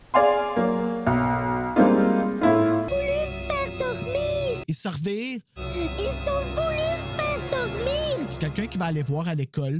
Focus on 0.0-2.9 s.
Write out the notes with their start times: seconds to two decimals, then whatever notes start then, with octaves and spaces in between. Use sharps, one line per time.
0.14 G#4 D5 F5 G#5 C6
0.56 F#3 A#3
1.07 B1
1.76 G3 G#3 A#3 C4 D#4 F4
2.41 A2 E4 F4